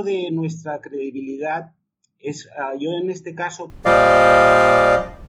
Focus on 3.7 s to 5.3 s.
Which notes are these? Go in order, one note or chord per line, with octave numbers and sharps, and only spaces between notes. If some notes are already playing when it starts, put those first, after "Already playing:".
A#2 F3 G3 D5 D#5 F5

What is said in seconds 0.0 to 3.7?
de nuestra credibilidad es, ah, yo en este caso,